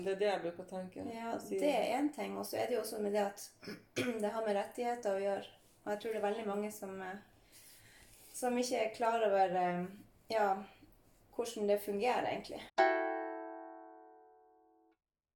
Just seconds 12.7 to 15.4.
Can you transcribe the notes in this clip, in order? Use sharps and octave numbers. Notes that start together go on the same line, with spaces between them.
E4 F#4 A4 G5